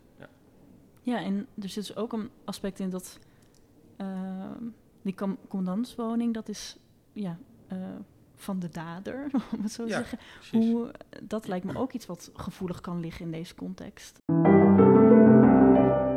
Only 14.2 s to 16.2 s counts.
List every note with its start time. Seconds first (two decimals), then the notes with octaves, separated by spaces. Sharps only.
14.29 E3
14.45 G2 G4
14.62 G2
14.78 C3 A4
14.95 A3
15.10 A3 B4
15.26 C3
15.43 C2
15.60 C3
15.75 C3 D5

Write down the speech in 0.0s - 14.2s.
Ja, ja en er zit dus ook een aspect in dat die commandantswoning, dat is ja, uh, van de dader, om het zo te ja, zeggen. Hoe, dat lijkt me ook iets wat gevoelig kan liggen in deze context.